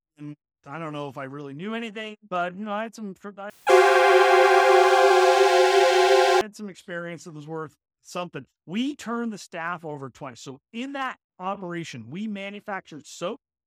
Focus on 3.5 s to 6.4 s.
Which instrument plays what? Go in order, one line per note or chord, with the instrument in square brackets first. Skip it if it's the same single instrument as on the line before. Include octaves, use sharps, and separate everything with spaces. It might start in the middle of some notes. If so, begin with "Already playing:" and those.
[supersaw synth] F#4 G4 C5 F5 G5 G#5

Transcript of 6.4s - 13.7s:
had some experience that was worth something. We turned the staff over twice. So in that operation, we manufactured soap.